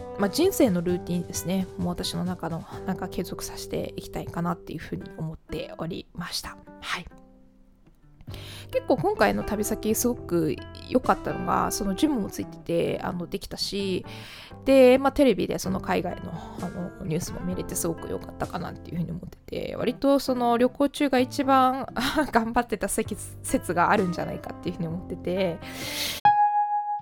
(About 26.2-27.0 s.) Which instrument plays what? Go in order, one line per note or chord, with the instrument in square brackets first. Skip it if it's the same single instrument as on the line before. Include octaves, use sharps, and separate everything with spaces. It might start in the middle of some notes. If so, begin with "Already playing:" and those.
[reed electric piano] G#5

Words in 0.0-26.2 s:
まあ、人生のルーティンですね。もう私の中のなんか継続させていきたいかなっていうふうに思っておりました。はい。結構今回の旅先すごく良かったのがそのジムもついててあのできたしで、まあ、テレビでその海外のあのニュースも見れてすごく良かったかなっていうふうに思ってて割とその旅行中が一番頑張ってた説があるんじゃないかっていうふうに思ってて